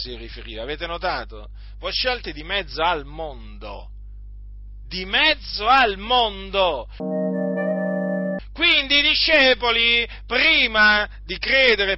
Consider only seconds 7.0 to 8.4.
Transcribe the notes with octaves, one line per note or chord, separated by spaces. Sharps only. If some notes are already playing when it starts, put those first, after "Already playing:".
Already playing: D#3 F#3 C4
D#5
D5
D#3 F#3 C4 D5
D#5
D5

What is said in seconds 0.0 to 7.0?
si riferiva? Avete notato? Voi scelte di mezzo al mondo. Di mezzo al mondo.